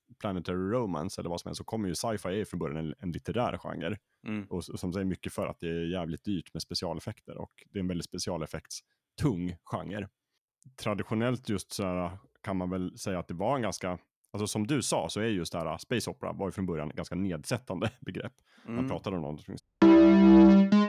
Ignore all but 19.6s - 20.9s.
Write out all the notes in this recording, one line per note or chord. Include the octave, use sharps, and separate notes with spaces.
G3 E4
G#3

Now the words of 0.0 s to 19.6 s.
Planetary Romance eller vad som helst, så kommer ju sci-fi från början en, en litterär genre. Mm. Och s- som säger mycket för att det är jävligt dyrt med specialeffekter och det är en väldigt specialeffektstung genre. Traditionellt just så här kan man väl säga att det var en ganska, alltså som du sa så är just det här Space Opera var ju från början ganska nedsättande begrepp. Man Mm. pratade om något